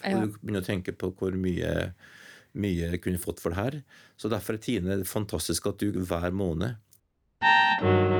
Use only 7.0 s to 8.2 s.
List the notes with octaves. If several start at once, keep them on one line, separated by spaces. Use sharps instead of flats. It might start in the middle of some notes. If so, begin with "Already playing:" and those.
G5 A5 A#5
G2 D#3 F#3